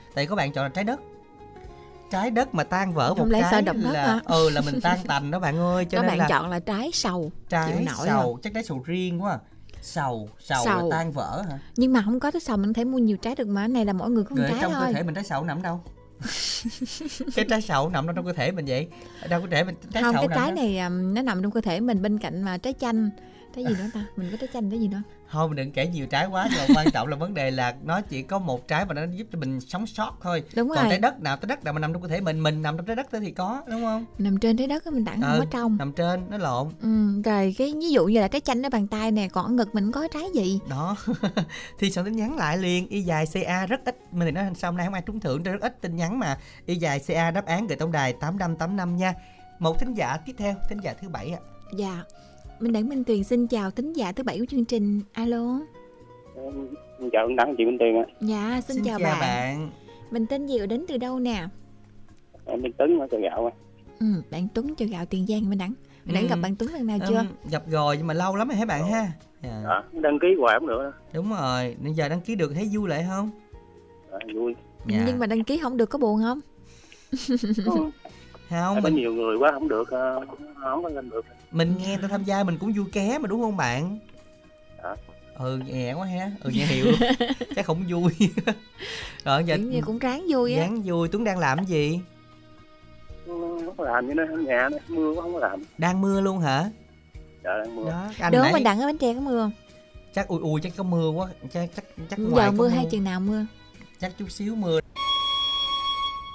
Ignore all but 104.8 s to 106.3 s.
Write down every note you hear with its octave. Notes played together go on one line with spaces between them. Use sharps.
C#6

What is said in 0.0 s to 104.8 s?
Tại có bạn chọn là trái đất trái đất mà tan vỡ Không một lẽ động đất là hả? ừ là mình tan tành đó bạn ơi cho các nên bạn là chọn là trái sầu trái sầu không? chắc trái sầu riêng quá à. sầu sầu, Sầu. là tan vỡ hả nhưng mà không có trái sầu mình có thể mua nhiều trái được mà này là mỗi người có một ở trái trong thôi cơ thể mình trái sầu nằm đâu cái trái sầu nằm đâu trong cơ thể mình vậy ở đâu cơ thể mình trái không sầu cái nằm trái đó. này um, nó nằm trong cơ thể mình bên cạnh mà trái chanh trái gì nữa ta? Mình có trái chanh trái gì nữa? Thôi mình đừng kể nhiều trái quá nhưng mà quan trọng là vấn đề là nó chỉ có một trái và nó giúp cho mình sống sót thôi. Đúng còn rồi. trái đất nào? Trái đất nào mà nằm trong cơ thể mình? Mình nằm trong trái đất thì có đúng không? Nằm trên trái đất mình không Ừ, ở trong. nằm trên nó lộn. Ừ, rồi cái ví dụ như là trái chanh ở bàn tay nè còn ở ngực mình có trái gì? Đó. Thì soạn tin nhắn lại liền y dài ca rất ít. Mình thì nói hôm nay không ai trúng thưởng rất ít tin nhắn mà. Y dài ca đáp án gửi tổng đài tám năm tám năm nha. Một thính giả tiếp theo thính giả thứ bảy ạ. Dạ Minh Đẳng Minh Tuyền xin chào thính giả thứ bảy của chương trình. Alo. Em chào anh Đăng chị Minh Tuyền ạ. Dạ xin, chào, bạn. mình tên gì và đến từ đâu nè? Em tên Tuấn ở chợ gạo ạ. Ừ, bạn Tuấn cho gạo Tiền Giang Minh Đẳng? Minh Đẳng Ừ. gặp bạn Tuấn lần nào chưa? Ừm, gặp rồi nhưng mà lâu lắm rồi hả bạn ha? Dạ. à, đăng ký hoài không được đúng rồi nên giờ đăng ký được thấy vui lại không? À, vui. Dạ. nhưng mà đăng ký không được có buồn không không có mình nhiều người quá không được ờ, không có lên được. Mình nghe tao tham gia mình cũng vui ké mà đúng không bạn? Dạ. ừ nhẹ quá ha. Ừ nhẹ hiệu luôn chắc không vui. Rồi giờ như cũng ráng vui á. Dáng vui. Tuấn đang làm cái gì? Không có làm như nó nhà nó mưa quá không có làm. Đang mưa luôn hả? Trời đang mưa. Đó anh Đố nãy Minh Đẳng ở Bến Tre có mưa không? Chắc ui ui chắc có mưa quá. Chắc chắc chắc ngoài giờ có mưa. hay chừng nào mưa? Chắc chút xíu mưa